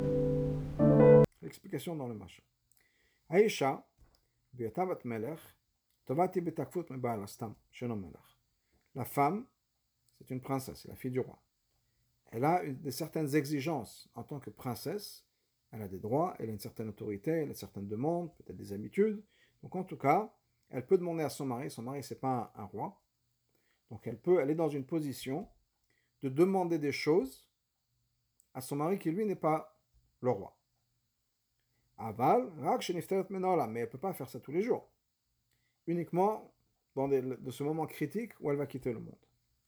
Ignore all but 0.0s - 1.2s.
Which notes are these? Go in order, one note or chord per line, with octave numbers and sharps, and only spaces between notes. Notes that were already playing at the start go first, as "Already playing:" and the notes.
Already playing: D3 G3 C4 B4
D3 A3 D4 D5
C5
B4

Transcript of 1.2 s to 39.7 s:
L'explication dans le machal. Aïcha, biatavat melech, tovati betakfut me astam, melech. La femme, c'est une princesse, c'est la fille du roi elle a une, certaines exigences en tant que princesse. Elle a des droits, elle a une certaine autorité, elle a certaines demandes, peut-être des habitudes. Donc en tout cas, elle peut demander à son mari, son mari c'est pas un, roi, donc elle peut, elle est dans une position de demander des choses à son mari qui lui n'est pas le roi. Aval, mais elle peut pas faire ça tous les jours. Uniquement dans de ce moment critique où elle va quitter le monde.